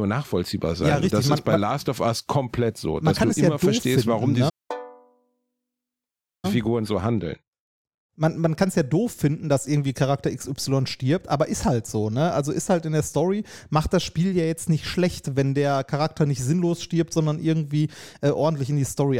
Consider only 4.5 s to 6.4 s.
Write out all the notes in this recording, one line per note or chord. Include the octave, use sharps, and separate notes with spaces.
B3 D4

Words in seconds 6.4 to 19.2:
ne? Figuren so handeln. Man, man kann es ja doof finden, dass irgendwie Charakter XY stirbt, aber ist halt so, ne? Also ist halt in der Story, macht das Spiel ja jetzt nicht schlecht, wenn der Charakter nicht sinnlos stirbt, sondern irgendwie äh, ordentlich in die Story